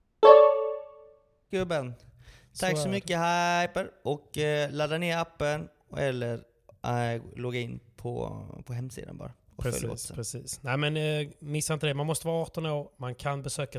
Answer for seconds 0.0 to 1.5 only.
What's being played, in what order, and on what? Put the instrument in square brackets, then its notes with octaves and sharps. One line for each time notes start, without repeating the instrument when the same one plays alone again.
[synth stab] A4 C#5 D5